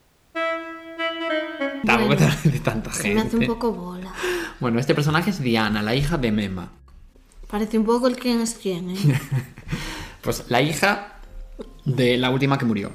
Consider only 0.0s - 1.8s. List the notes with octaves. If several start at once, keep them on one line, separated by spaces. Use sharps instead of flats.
E4
E4
E4
D#4
C#4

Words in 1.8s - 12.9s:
Tampoco Bueno, te de tanta Se gente. me hace un poco bola. Bueno, este personaje es Diana, la hija de Mema. Parece un poco el quién es quién, ¿eh? Pues la hija de la última que murió.